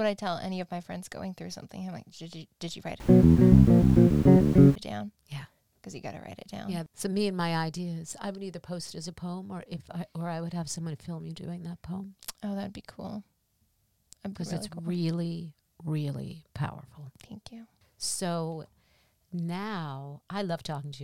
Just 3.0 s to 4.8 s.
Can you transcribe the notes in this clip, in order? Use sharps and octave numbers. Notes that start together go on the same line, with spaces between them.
B2 F#3
E2
B2 F#3
C2
A#2 F3
C2
A#2 F3
D2
C#3 F#3
D2
C#3 F#3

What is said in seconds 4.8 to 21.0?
it down? Yeah. Because you got to write it down. Yeah. So me and my ideas, I would either post it as a poem, or if I, or I would have someone film you doing that poem Oh, that'd be cool. Because really it's cool. really, really powerful. Thank you. So now I love talking to